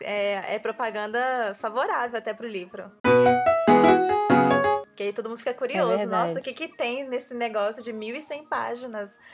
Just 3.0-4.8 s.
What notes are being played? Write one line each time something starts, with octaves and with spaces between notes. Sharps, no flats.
B2 B3 B4
F#5
E5
E3 G#3 B3 G#4
E4
F#4
G#4
C#3 F#3 B3 G#4
C#5
G#4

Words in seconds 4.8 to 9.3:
Que aí todo mundo fica curioso. É Nossa, o que, que tem nesse negócio de 1.100 páginas?